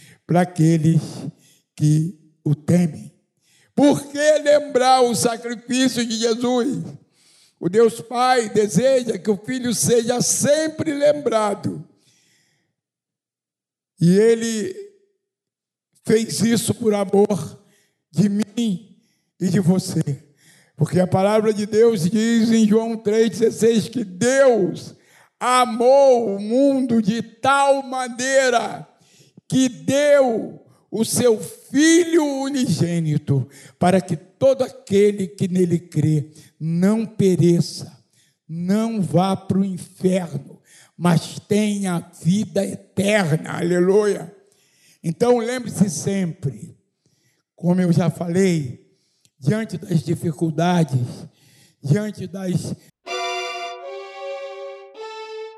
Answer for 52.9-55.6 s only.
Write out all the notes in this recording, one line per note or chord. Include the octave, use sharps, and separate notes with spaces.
F#4 B4 F5 D6
G4 C#5
A4